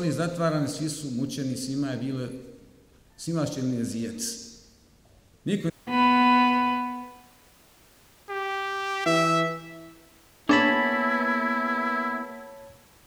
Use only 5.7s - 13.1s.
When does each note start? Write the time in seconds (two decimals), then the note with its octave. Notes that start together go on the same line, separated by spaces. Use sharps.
5.89 B3 B4
8.29 G4
9.06 E3 E5
10.49 A#3 B3 D4 E4 G#4 C#5 A5 B5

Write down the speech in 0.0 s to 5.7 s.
oni zatvarani, svi su mučeni, svima je bilo, svima će li zijec. Niko